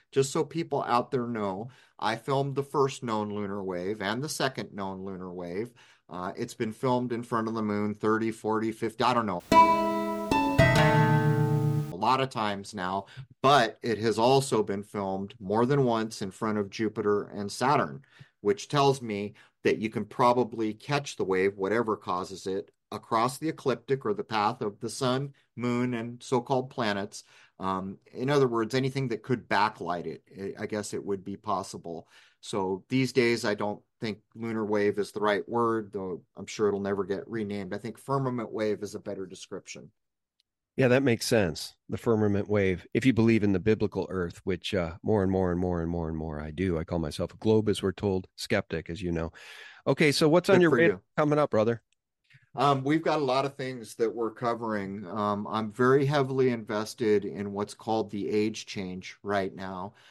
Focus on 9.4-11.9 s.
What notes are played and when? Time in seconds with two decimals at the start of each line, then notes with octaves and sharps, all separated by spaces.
9.52 G#3 E4
10.31 C#4 A5
10.58 B2 E3 D#4 E5
10.75 A#2 D3 D#3 A3